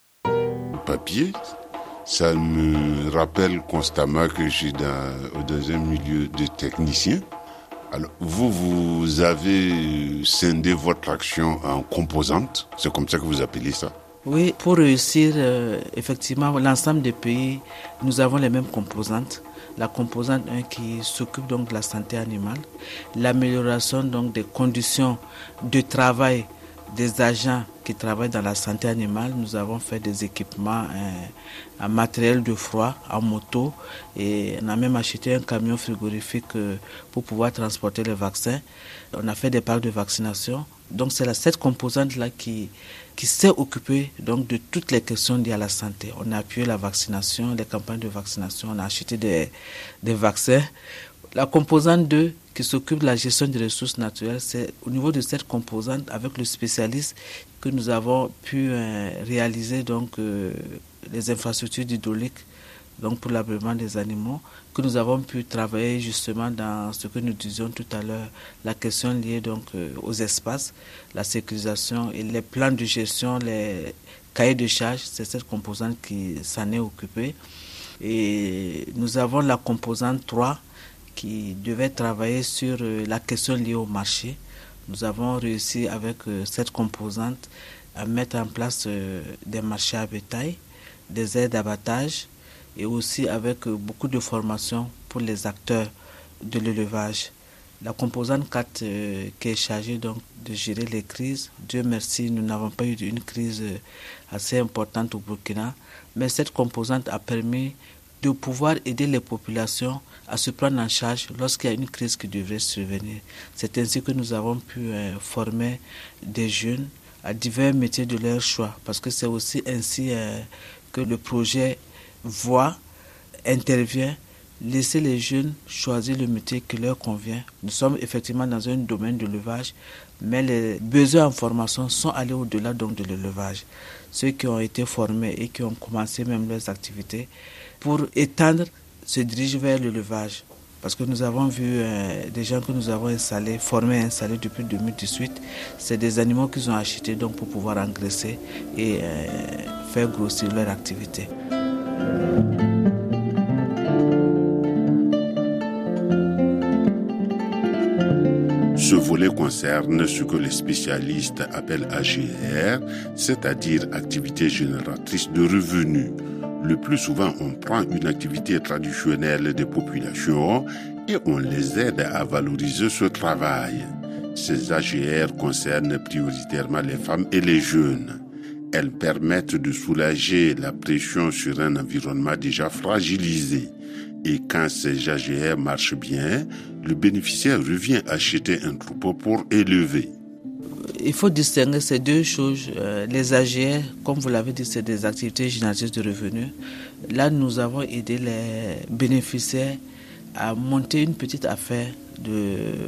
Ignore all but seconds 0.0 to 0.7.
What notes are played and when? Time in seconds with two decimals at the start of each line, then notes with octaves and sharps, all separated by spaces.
0.25 E2 B2 G3 B3 A#4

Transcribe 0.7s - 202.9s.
de papiers. Ça me rappelle constamment que je suis dans, dans un milieu de techniciens. Alors, vous, vous avez scindé votre action en composantes, c'est comme ça que vous appelez ça Oui, pour réussir, euh, effectivement, l'ensemble des pays, nous avons les mêmes composantes. La composante 1 qui s'occupe donc de la santé animale, l'amélioration donc des conditions de travail des agents qui travaillent dans la santé animale. Nous avons fait des équipements en matériel de froid, en moto, et on a même acheté un camion frigorifique euh, pour pouvoir transporter les vaccins. On a fait des parcs de vaccination. Donc c'est cette composante-là qui, qui s'est occupée donc, de toutes les questions liées à la santé. On a appuyé la vaccination, les campagnes de vaccination, on a acheté des, des vaccins. La composante 2 qui s'occupe de la gestion des ressources naturelles, c'est au niveau de cette composante, avec le spécialiste, que nous avons pu euh, réaliser donc, euh, les infrastructures hydrauliques donc pour l'abeulement des animaux, que nous avons pu travailler justement dans ce que nous disions tout à l'heure, la question liée donc euh, aux espaces, la sécurisation et les plans de gestion, les cahiers de charges, c'est cette composante qui s'en est occupée. Et nous avons la composante 3 qui devait travailler sur euh, la question liée au marché. Nous avons réussi avec euh, cette composante à mettre en place euh, des marchés à bétail, des aides d'abattage et aussi avec beaucoup de formations pour les acteurs de l'élevage. la composante 4 euh, qui est chargée donc de gérer les crises. Dieu merci, nous n'avons pas eu une crise assez importante au Burkina, mais cette composante a permis de pouvoir aider les populations à se prendre en charge lorsqu'il y a une crise qui devrait survenir. C'est ainsi que nous avons pu euh, former des jeunes à divers métiers de leur choix, parce que c'est aussi ainsi que le projet voit, intervient laisser les jeunes choisir le métier qui leur convient. Nous sommes effectivement dans un domaine de levage, mais les besoins en formation sont allés au-delà donc de l'élevage. Ceux qui ont été formés et qui ont commencé même leurs activités pour étendre se dirigent vers l'élevage. Parce que nous avons vu euh, des gens que nous avons installés, formés installés depuis 2018. C'est des animaux qu'ils ont achetés pour pouvoir engraisser et euh, faire grossir leur activité. Ce volet concerne ce que les spécialistes appellent AGR, c'est-à-dire activité génératrice de revenus. Le plus souvent, on prend une activité traditionnelle des populations et on les aide à valoriser ce travail. Ces AGR concernent prioritairement les femmes et les jeunes. Elles permettent de soulager la pression sur un environnement déjà fragilisé. Et quand ces AGR marchent bien, le bénéficiaire revient acheter un troupeau pour élever. Il faut distinguer ces deux choses. Euh, les AGR, comme vous l'avez dit, c'est des activités génératrices de revenus. Là, nous avons aidé les bénéficiaires à monter une petite affaire de